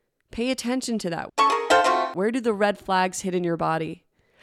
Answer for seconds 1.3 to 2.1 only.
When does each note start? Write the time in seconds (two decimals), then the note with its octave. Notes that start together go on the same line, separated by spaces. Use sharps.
1.38 C#4 A4 C#6
1.50 G#4 A#4
1.70 A4 C5 F5 G5
1.84 A3 C4 F4 F#4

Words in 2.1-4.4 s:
Where do the red flags hit in your body?